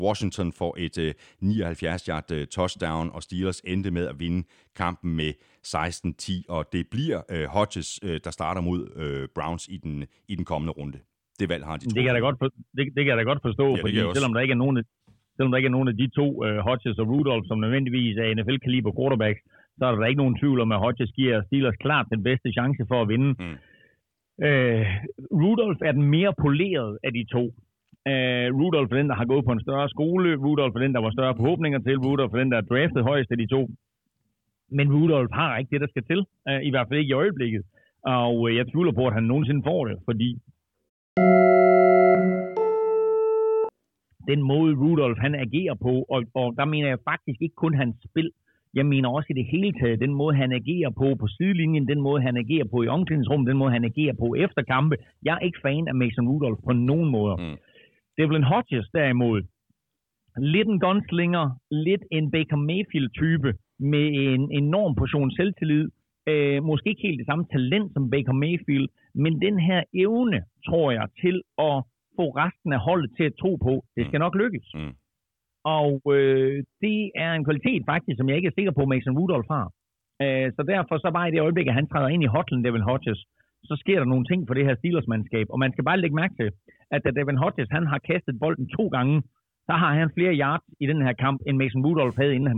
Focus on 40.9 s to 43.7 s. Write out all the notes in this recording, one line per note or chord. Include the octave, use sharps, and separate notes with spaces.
F#3 E5 F5
A4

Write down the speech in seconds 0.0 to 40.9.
Washington for et øh, 79-yard øh, touchdown, og Steelers endte med at vinde kampen med 16-10, og det bliver øh, Hodges, øh, der starter mod øh, Browns i den, i den kommende runde. Det valg har de Det kan jeg da godt, for, det, det kan jeg da godt forstå, ja, fordi selvom der ikke er nogen selvom der ikke er nogen af de to, uh, Hodges og Rudolph, som nødvendigvis er NFL-kaliber quarterbacks, så er der ikke nogen tvivl om, at Hodges giver Steelers klart den bedste chance for at vinde. Mm. Uh, Rudolph er den mere poleret af de to. Uh, Rudolph er den, der har gået på en større skole. Rudolph er den, der var større forhåbninger til. Rudolph er den, der er draftet højst af de to. Men Rudolph har ikke det, der skal til. Uh, I hvert fald ikke i øjeblikket. Og uh, jeg tvivler på, at han nogensinde får det, fordi